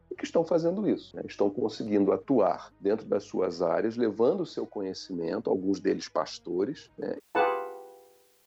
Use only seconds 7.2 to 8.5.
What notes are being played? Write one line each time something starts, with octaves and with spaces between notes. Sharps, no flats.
F4 G4 G#4 B4 F#5 A5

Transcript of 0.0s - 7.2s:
que estão fazendo isso. Né? Estão conseguindo atuar dentro das suas áreas, levando o seu conhecimento, alguns deles pastores, né?